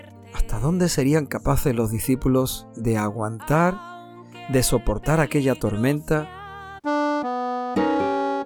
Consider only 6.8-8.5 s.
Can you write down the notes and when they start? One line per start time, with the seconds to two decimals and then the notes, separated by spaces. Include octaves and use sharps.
6.85 D4
7.23 B3
7.76 C#4 D#4 A#4 B4
8.00 G4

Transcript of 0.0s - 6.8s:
hasta dónde serían capaces los discípulos de aguantar, de soportar aquella tormenta